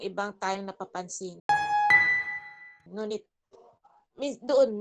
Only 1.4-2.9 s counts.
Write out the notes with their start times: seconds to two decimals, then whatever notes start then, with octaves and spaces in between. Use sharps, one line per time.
1.49 G#5
1.90 B6